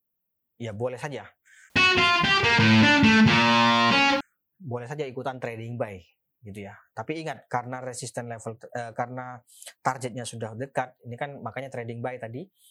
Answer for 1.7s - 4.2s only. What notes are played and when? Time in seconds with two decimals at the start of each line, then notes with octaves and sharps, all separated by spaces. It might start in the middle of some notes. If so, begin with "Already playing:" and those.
1.76 F#4
1.98 F4
2.24 G4
2.44 A#3
2.59 A2
2.83 D4
3.04 A3
3.26 A#2
3.91 C#4